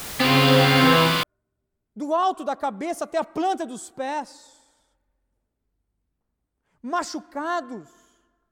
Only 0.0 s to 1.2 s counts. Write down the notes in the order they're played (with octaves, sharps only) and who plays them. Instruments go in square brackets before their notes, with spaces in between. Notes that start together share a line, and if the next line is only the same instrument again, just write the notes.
[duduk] C#3 [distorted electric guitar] B3 F4 [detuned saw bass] C4
[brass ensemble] E3